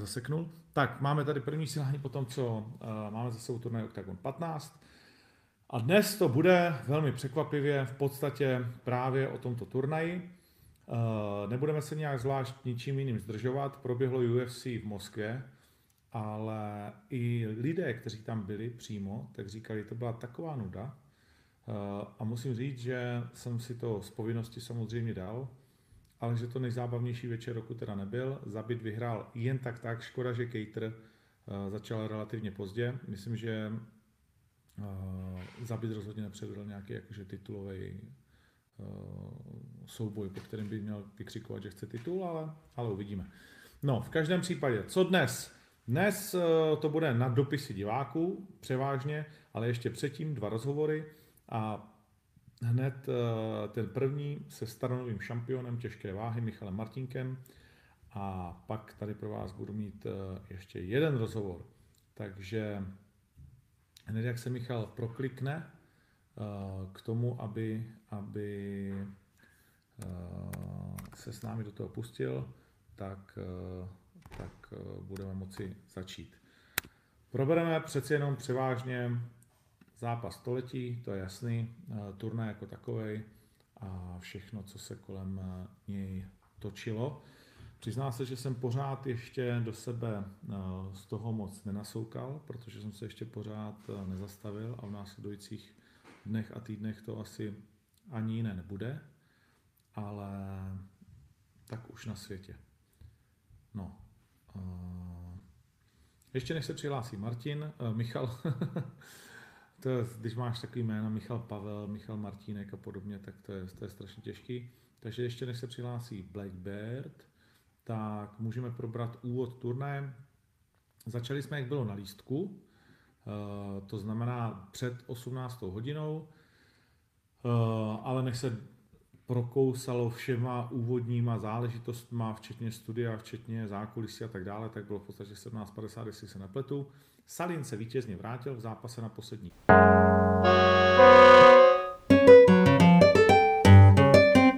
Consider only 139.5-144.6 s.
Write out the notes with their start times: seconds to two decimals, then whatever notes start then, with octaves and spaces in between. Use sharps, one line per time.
139.69 F#2 G#3
140.45 F#4 C#5 D#6
140.98 B3 C5
142.10 C#4
142.27 B4
142.48 F#3
142.66 C#3
142.80 F3
143.01 D5
143.15 A4
143.29 G5
143.65 G2
143.97 C#3
144.14 D5
144.35 C4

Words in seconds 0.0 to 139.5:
zaseknul. Tak, máme tady první silání po tom, co uh, máme za sebou turnaj Octagon 15. A dnes to bude velmi překvapivě v podstatě právě o tomto turnaji. Uh, nebudeme se nějak zvlášť ničím jiným zdržovat. Proběhlo UFC v Moskvě, ale i lidé, kteří tam byli přímo, tak říkali, to byla taková nuda. Uh, a musím říct, že jsem si to z povinnosti samozřejmě dal ale že to nejzábavnější večer roku teda nebyl. Zabit vyhrál jen tak tak, škoda, že Cater uh, začal relativně pozdě. Myslím, že uh, Zabit rozhodně nepředvedl nějaký jakože titulový uh, souboj, po kterém by měl vykřikovat, že chce titul, ale, ale uvidíme. No, v každém případě, co dnes? Dnes to bude na dopisy diváků, převážně, ale ještě předtím dva rozhovory a hned eh, ten první se staronovým šampionem těžké váhy Michalem Martinkem a pak tady pro vás budu mít eh, ještě jeden rozhovor. Takže hned jak se Michal proklikne eh, k tomu, aby, aby se s námi do toho pustil, tak, tak budeme moci začít. Probereme přeci jenom převážně zápas století, to je jasný, eh, turnaj jako takový a všechno, co se kolem eh, něj točilo. Přizná se, že jsem pořád ještě do sebe eh, z toho moc nenasoukal, protože jsem se ještě pořád nezastavil a v následujících dnech a týdnech to asi ani jiné nebude, ale tak už na světě. No. Ještě než se přihlásí Martin, Michal, to když máš takový jména Michal Pavel, Michal Martínek a podobně, tak to je, to je strašně těžký. Takže ještě než se přihlásí Blackbird, tak můžeme probrat úvod turnaje. Začali jsme, jak bylo na lístku, eh, to znamená před 18. hodinou, eh, ale než se prokousalo všema úvodníma záležitostma, včetně studia, včetně zákulisí a tak dále, tak bylo v podstatě 17.50, jestli se nepletu. Salin se vítězně vrátil v zápase na poslední